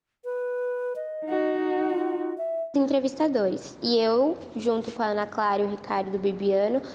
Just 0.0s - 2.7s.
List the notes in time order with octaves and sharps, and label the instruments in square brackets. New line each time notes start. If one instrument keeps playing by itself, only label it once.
[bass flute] B4
D#5
[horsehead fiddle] D#4 F#4
[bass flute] F4
E5